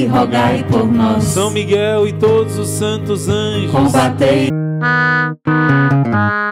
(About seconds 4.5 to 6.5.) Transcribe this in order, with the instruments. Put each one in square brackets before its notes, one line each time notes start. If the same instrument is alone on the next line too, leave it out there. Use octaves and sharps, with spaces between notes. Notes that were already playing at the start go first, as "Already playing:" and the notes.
Already playing: [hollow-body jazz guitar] D#3
[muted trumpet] B3
[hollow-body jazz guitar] D#3 [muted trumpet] B3
[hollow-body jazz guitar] C#3
C#3
A#2
[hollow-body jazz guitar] G#2 [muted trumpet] G#3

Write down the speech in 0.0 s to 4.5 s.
e rogai por nós. São Miguel e todos os santos anjos. Combatei